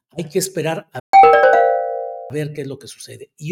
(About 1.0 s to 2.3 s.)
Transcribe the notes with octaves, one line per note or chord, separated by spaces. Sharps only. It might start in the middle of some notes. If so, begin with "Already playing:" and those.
G5
A#4
D5
C5
F5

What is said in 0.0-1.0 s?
hay que esperar a